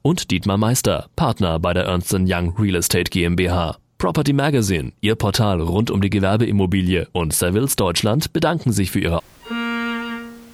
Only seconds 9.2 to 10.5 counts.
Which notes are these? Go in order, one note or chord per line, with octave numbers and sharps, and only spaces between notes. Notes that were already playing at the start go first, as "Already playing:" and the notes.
A#3 A#5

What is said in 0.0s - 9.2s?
und Dietmar Meister, Partner bei der Ernst Young Real Estate GmbH. Property Magazine, Ihr Portal rund um die Gewerbeimmobilie und Savills Deutschland bedanken sich für Ihre